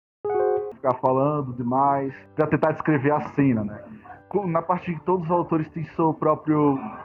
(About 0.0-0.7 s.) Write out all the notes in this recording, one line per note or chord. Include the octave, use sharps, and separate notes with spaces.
F#4 G#4 C5 F#5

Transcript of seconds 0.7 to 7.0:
Ficar falando demais, para tentar descrever a cena, né? Na parte de todos os autores têm seu próprio